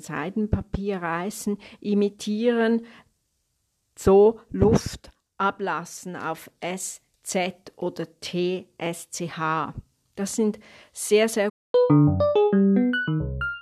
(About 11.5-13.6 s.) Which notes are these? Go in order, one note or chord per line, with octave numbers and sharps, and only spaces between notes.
B4
D3
F#2
D5
G#4
G3
B3
F#6
D#3
C2
F6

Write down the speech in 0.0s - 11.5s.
Seidenpapier reißen, imitieren, so Luft ablassen auf S, Z oder T, S, C, H. Das sind sehr, sehr